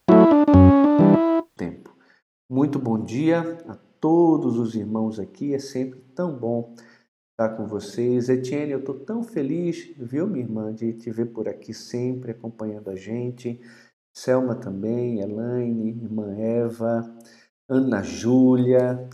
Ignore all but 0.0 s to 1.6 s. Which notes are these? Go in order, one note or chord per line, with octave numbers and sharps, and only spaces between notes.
F#3 A3 E4
D4
D4
F#2 C#4
D4
E3 G3
E4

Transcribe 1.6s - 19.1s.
tempo. Muito bom dia a todos os irmãos aqui. É sempre tão bom estar com vocês. Etienne, eu estou tão feliz, viu, minha irmã, de te ver por aqui sempre acompanhando a gente. Selma também, Elaine, irmã Eva, Ana Júlia.